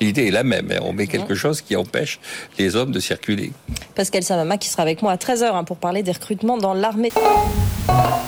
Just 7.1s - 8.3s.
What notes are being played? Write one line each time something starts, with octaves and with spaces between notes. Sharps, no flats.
A4
G#4
F#2
G2
F#2
F#2
B2 F#4
E4
F4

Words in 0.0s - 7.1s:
l'idée est la même. Hein. On met quelque mmh. chose qui empêche les hommes de circuler. Pascal Samama qui sera avec moi à 13h hein, pour parler des recrutements dans l'armée.